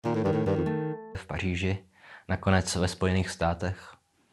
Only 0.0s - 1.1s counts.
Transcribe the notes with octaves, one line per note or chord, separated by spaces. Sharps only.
A#2 D#3
A2
G2 D#3
A2
G2 D#3
F2
A3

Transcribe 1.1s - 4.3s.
v Paříži, nakonec ve Spojených státech.